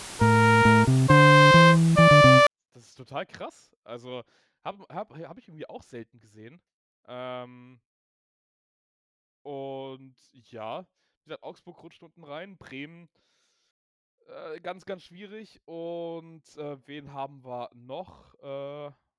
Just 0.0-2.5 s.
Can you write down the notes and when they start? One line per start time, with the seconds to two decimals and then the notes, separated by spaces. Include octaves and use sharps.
0.21 A2 A#4
0.65 A2
0.87 C3
1.10 D3 C5
1.54 E3
1.98 E3 D5
2.11 D3
2.24 C3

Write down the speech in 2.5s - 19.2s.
Das ist total krass. Also, habe habe habe ich irgendwie auch selten gesehen. Ähm und ja, wie gesagt, Augsburg rutscht unten rein, Bremen äh, ganz, ganz schwierig und, äh, wen haben wir noch? Äh, ja,